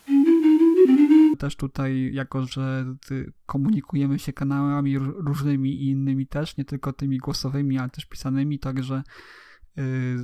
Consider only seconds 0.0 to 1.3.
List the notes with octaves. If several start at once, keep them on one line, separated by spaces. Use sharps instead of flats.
C#4
E4
D#4
E4
F#4
C4
D4
D#4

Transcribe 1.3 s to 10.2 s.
też tutaj, jako że ty- komunikujemy się kanałami różnymi i innymi też, nie tylko tymi głosowymi, ale też pisanymi, także y,